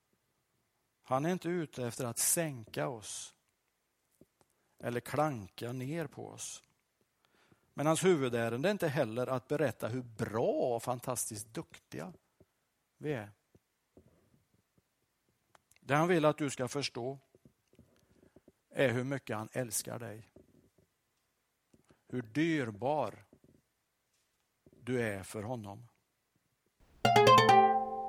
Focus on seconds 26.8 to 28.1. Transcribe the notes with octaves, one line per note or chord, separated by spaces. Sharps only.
F5
G#4
C5
A4
G4